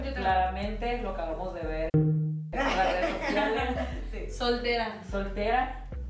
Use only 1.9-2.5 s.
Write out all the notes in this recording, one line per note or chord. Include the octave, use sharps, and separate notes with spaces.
D#3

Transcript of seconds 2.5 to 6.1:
en las redes sociales. Sí. Soltera. ¿Soltera?